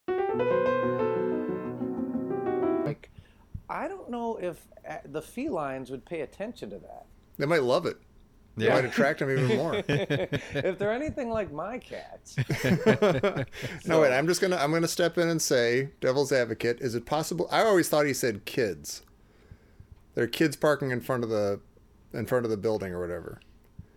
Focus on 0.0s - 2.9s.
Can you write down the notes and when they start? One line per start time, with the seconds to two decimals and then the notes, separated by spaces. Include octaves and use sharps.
0.08 F#4
0.18 G4
0.29 B2 A4
0.39 B4
0.50 F#3 C5
0.66 B2 C5
0.83 B2
0.99 B2 A4
1.16 F#3
1.32 D#4
1.48 F#3
1.64 B2
1.81 C4
1.97 C4
2.14 C4
2.30 F#3 G4
2.46 D#4 F#4
2.62 D#4 E4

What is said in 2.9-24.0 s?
like, I don't know if uh, the felines would pay attention to that. They might love it. It might attract them even more. if they're anything like my cats. No, wait. I'm just gonna I'm gonna step in and say, devil's advocate. Is it possible? I always thought he said kids. There are kids parking in front of the in front of the building or whatever,